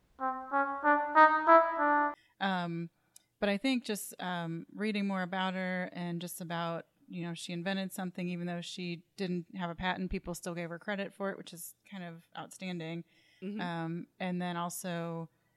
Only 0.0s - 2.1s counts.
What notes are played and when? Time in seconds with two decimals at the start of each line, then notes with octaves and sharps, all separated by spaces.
0.21 C4
0.52 C#4
0.84 D4
1.16 D#4
1.47 E4
1.79 D4